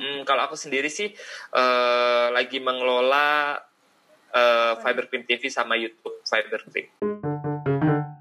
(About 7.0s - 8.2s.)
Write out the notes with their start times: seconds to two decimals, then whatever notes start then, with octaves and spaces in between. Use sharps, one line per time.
7.02 G#3
7.23 D3
7.44 D3
7.66 C#3
7.81 D#3
7.87 D3